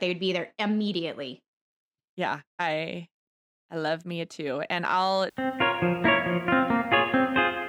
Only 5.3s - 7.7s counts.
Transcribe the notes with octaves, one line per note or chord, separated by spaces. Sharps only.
C4
F4 A#4 C#5
F3
A#3 E4 A#4 C#5
F3
C4 F4
A#3
F4 G#4 C#5
C4
F4 G#4 C5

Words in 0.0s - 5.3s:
They would be there immediately. Yeah, I I love Mia too, and I'll